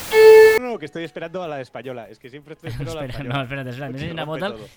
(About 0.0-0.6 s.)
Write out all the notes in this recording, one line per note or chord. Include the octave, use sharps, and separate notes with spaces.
A4